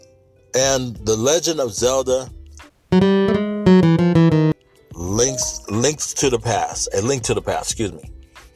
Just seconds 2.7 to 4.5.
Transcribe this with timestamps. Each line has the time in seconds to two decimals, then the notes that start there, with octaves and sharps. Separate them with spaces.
2.92 F#3
3.01 G3
3.28 A3
3.34 G#3
3.66 F#3
3.83 E3
3.99 F3
4.15 E3
4.32 D#3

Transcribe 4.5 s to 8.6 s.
links links to the past. A link to the past, excuse me.